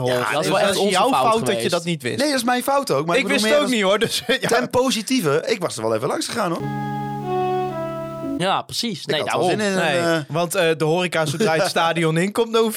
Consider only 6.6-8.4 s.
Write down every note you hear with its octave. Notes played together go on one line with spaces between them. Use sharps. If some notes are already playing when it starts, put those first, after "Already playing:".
Already playing: C#3 G#3 D4 G#4
F#4
E4
C#4 E4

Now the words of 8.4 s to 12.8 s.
Ja, precies. Nee, ik had daarom. in Nee, een, eh, want eh, de horeca, zodra je het stadion inkomt, dan hoef